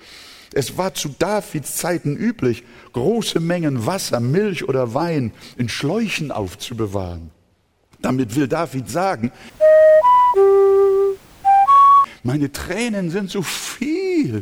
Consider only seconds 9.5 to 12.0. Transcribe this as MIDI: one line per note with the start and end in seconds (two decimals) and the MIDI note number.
9.61 10.02 75
10.03 10.33 83
10.35 11.10 67
11.45 11.66 79
11.67 12.01 85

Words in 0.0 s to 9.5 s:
Es war zu Davids Zeiten üblich, große Mengen Wasser, Milch oder Wein in Schläuchen aufzubewahren. Damit will David sagen,